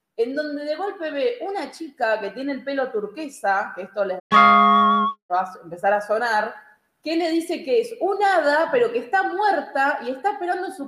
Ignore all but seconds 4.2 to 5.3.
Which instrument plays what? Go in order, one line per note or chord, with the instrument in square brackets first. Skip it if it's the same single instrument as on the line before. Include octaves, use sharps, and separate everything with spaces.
[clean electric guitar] G#3 D#5 F5 [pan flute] C#6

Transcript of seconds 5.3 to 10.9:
va a empezar a sonar, que le dice que es un hada, pero que está muerta y está esperando su